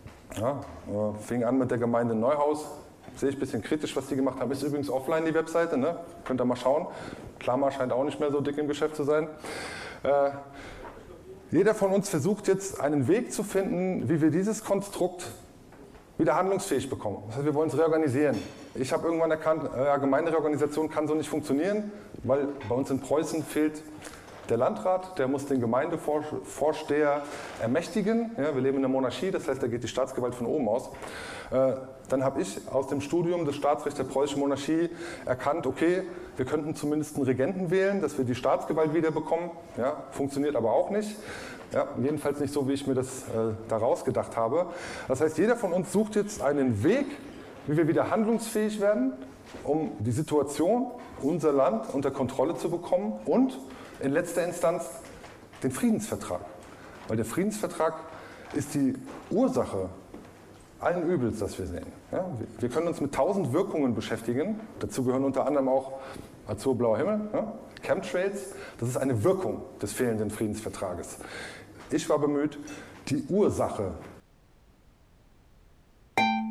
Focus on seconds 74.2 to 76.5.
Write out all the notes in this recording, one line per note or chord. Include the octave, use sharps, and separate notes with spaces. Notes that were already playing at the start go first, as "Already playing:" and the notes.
A3 G5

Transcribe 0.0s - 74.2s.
Ja, äh, fing an mit der Gemeinde Neuhaus. Sehe ich ein bisschen kritisch, was die gemacht haben. Ist übrigens offline die Webseite, ne? könnt ihr mal schauen. Klammer scheint auch nicht mehr so dick im Geschäft zu sein. Äh, jeder von uns versucht jetzt einen Weg zu finden, wie wir dieses Konstrukt wieder handlungsfähig bekommen. Das heißt, wir wollen es reorganisieren. Ich habe irgendwann erkannt, äh, Gemeindereorganisation kann so nicht funktionieren, weil bei uns in Preußen fehlt der Landrat, der muss den Gemeindevorsteher ermächtigen. Ja, wir leben in der Monarchie, das heißt, da geht die Staatsgewalt von oben aus. Äh, dann habe ich aus dem Studium des Staatsrechts der preußischen Monarchie erkannt, okay, wir könnten zumindest einen Regenten wählen, dass wir die Staatsgewalt wiederbekommen. Ja, funktioniert aber auch nicht. Ja, jedenfalls nicht so, wie ich mir das äh, daraus gedacht habe. Das heißt, jeder von uns sucht jetzt einen Weg, wie wir wieder handlungsfähig werden, um die Situation, unser Land unter Kontrolle zu bekommen und in letzter Instanz den Friedensvertrag. Weil der Friedensvertrag ist die Ursache allen Übels, das wir sehen. Ja, wir können uns mit tausend Wirkungen beschäftigen. Dazu gehören unter anderem auch azurblauer Himmel, ne? Chemtrails, das ist eine Wirkung des fehlenden Friedensvertrages. Ich war bemüht, die Ursache